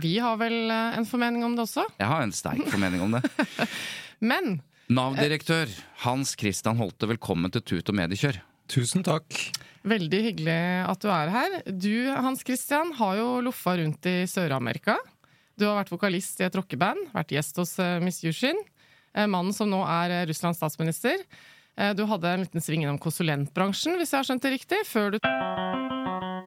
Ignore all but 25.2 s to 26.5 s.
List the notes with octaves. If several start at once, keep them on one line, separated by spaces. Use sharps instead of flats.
C4 E5 G5
F#3
F#3
C4
C4
F#3
F#3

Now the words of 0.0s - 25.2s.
Vi har vel eh, en formening om det også. Jeg har en sterk formening om det. Men Nav-direktør Hans Christian Holte, velkommen til Tut og Mediekjør. Tusen takk. Veldig hyggelig at du er her. Du, Hans Christian, har jo loffa rundt i Sør-Amerika. Du har vært vokalist i et rockeband, vært gjest hos uh, Miss Yushin. Uh, mannen som nå er uh, Russlands statsminister. Du hadde en liten sving innom konsulentbransjen, hvis jeg har skjønt det riktig, før du